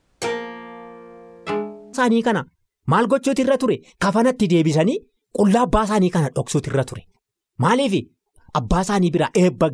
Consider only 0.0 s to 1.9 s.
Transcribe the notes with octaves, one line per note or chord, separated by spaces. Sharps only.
F3 A#3 A#4 G5
G#3 D4 E5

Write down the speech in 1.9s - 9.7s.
isaanii kana maal gochuutu irra ture? Kafanatti deebisanii qullaa abbaa isaanii kana dhoksuutu irra ture. Maaliif abbaa isaanii biraa eebba